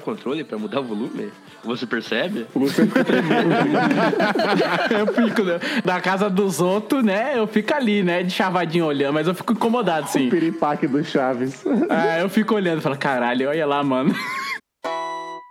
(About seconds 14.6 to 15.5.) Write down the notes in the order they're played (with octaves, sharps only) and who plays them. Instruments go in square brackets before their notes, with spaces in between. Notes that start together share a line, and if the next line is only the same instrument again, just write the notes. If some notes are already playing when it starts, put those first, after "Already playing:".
[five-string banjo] E3 F#4 E5 [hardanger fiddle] B5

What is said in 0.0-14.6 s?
o controle pra mudar o volume? Você percebe? O. Eu fico né, na casa dos outros, né? Eu fico ali, né? De chavadinho olhando, mas eu fico incomodado, sim. Piripaque do Chaves. Ah, eu fico olhando e falo, caralho, olha lá, mano.